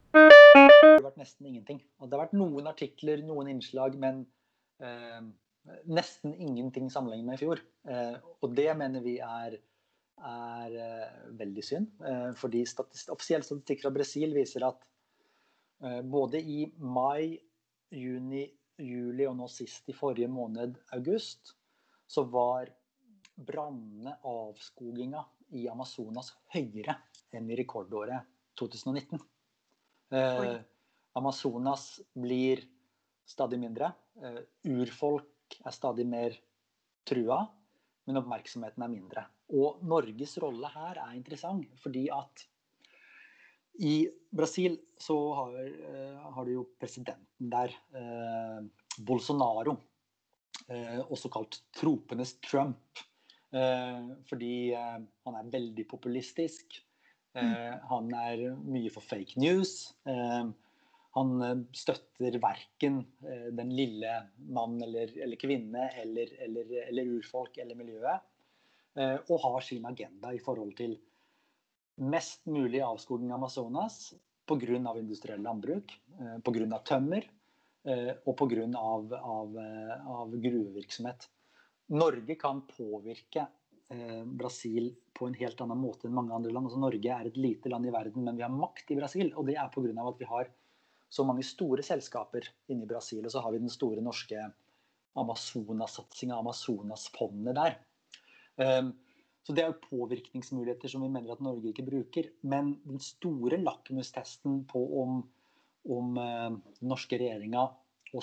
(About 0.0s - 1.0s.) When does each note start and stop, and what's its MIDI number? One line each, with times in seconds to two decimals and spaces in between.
0.15 0.27 63
0.30 0.54 74
0.55 0.64 61
0.69 0.79 74
0.82 0.96 63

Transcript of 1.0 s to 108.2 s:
det vært nesten ingenting. Og det har vært noen artikler, noen innslag, men eh, nesten ingenting sammenlignet med i fjor. Eh, og det mener vi er, er eh, veldig synd. Eh, fordi statist offisiell statistikk fra Brasil viser at eh, både i mai, juni, juli og nå sist i forrige måned, august, så var brannene, avskoginga i Amazonas, høyere enn i rekordåret 2019. Eh, Amazonas blir stadig mindre. Eh, urfolk er stadig mer trua, men oppmerksomheten er mindre. Og Norges rolle her er interessant, fordi at i Brasil så har, uh, har du jo presidenten der, uh, Bolsonaro, uh, også kalt tropenes Trump. fordi han er veldig populistisk. Mm. Han er mye for fake news. Eh, han eh, støtter verken den lille mann eller, eller kvinne eller, eller, eller, urfolk eller miljøet. Og har sin agenda i forhold til mest mulig avskoging av Amazonas pga. industriell landbruk, pga. tømmer og pga. Av, av, av gruvevirksomhet. Norge kan påvirke Eh, Brasil på en helt annen måte enn mange andre land. Altså, Norge er et lite land i verden, men vi har makt i Brasil. Og det er pga. at vi har så mange store selskaper inne i Brasil. Og så har vi den store norske Amazonas-satsinga, Amazonas-fondet der. Um, så det er jo påvirkningsmuligheter som vi mener at Norge ikke bruker. Men den store lakmustesten på om, om den norske regjeringa og